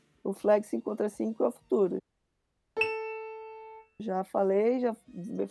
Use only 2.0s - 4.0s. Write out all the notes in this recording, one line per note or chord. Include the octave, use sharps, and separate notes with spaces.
A4 E7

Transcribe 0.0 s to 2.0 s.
O flag 5 contra 5 é o futuro.